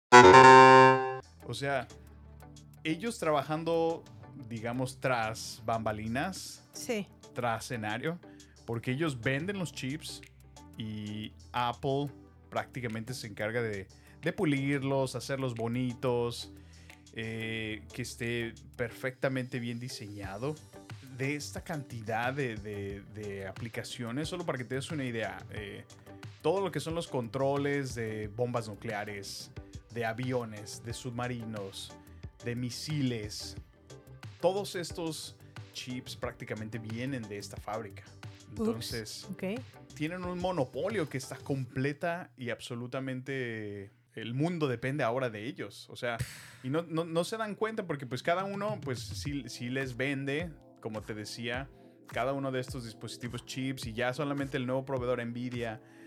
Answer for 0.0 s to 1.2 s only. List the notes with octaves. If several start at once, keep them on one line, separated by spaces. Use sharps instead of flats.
B2
F#2
C3
C3